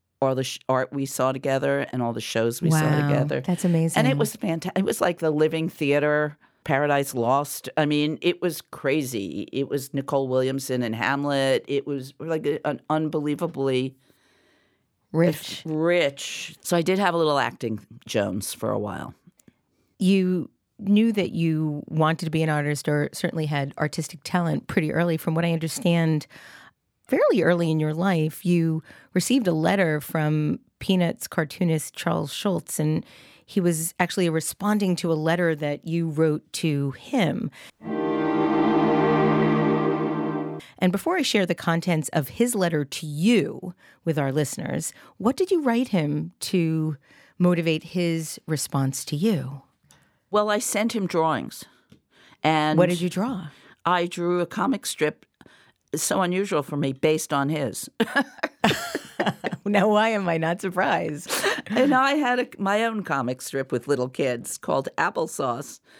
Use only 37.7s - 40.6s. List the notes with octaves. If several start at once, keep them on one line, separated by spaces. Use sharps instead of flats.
D#3 A3 D4 E4 F4 G4